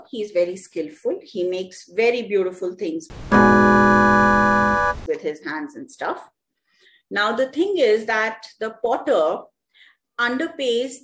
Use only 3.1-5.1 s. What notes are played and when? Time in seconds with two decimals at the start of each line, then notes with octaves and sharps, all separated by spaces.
3.32 G#2 B2 B4 D5 G#5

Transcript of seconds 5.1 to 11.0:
with his hands and stuff. Now, the thing is that the potter underpays